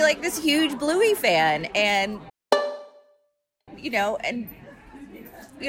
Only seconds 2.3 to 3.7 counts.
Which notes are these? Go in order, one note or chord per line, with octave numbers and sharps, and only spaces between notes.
D5